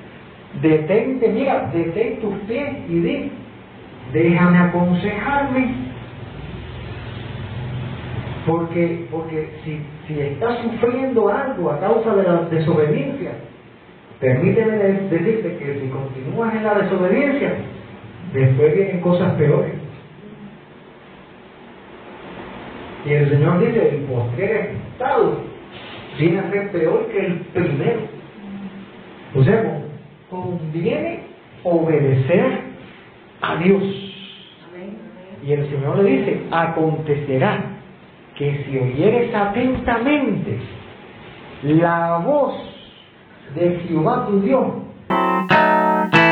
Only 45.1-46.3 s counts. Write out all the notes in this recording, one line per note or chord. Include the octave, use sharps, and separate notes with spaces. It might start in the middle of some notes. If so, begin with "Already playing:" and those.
Already playing: F#3 C4 E4 A4
F#3 A3 D#4
E3 A3 E4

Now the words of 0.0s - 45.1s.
Detente, mira, detén tus pies y di, déjame aconsejarme porque, porque si, si estás sufriendo algo a causa de la desobediencia, permíteme decirte que si continúas en la desobediencia, después vienen cosas peores. Y el Señor dice, el postrer estado viene a ser peor que el primero. O sea, conviene obedecer a Dios. Y el Señor le dice, acontecerá que si oyeres atentamente la voz de Jehová tu Dios